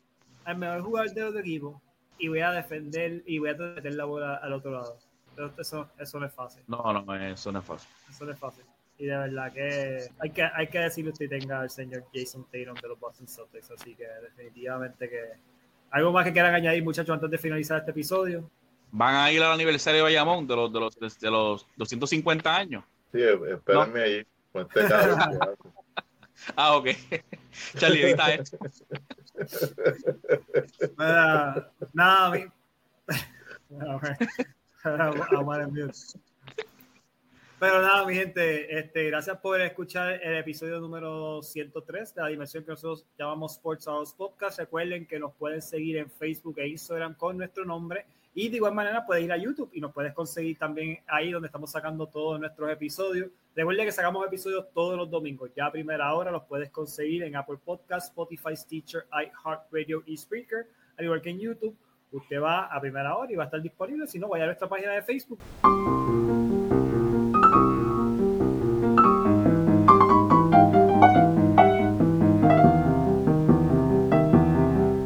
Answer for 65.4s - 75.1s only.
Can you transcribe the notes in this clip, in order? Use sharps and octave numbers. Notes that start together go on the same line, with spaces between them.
G3 C6 D6
C2
A#2
A#3
G3
C2
A#2
A#3
G3 D#6
E6
C2 C#6 D#6
A#2
A#3
G3
C2
A#2
A#3
E6
G3 C#6 D#6
G#2
E3
G#2
G3 C6 D6
C6
G#2 B5 C#6
E3 B5 C#6
G#2 F5 G5
G3 F5
G5
G#2
F#5
E3 F5
G#2
G3 E5 F#5
G#2
E3
G#2
D#3 F5
E5
F5
E2
C3
G3
D#3
E2
C3
G3
D#3 E5
E2
C3
G3